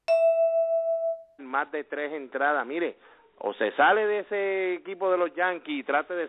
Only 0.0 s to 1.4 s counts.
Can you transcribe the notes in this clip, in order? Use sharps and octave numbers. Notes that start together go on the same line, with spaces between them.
E5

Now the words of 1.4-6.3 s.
más de tres entradas. Mire, o se sale de ese equipo de los Yankees y trate de